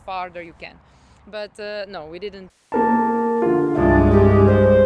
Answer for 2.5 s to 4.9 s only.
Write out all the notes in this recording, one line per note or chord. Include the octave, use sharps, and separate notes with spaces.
A#3 A#4 A5
D3 F4
C2 G2 G#3 D4 E5
G4
C5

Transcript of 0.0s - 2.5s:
farther you can. But uh, no, we didn't